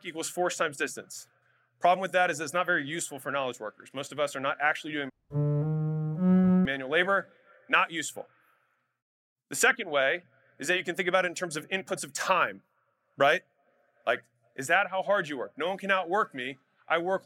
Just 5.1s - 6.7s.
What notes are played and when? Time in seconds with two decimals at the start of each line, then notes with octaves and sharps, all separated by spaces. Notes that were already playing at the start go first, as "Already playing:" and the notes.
5.32 D3
5.62 D#3
6.19 F#3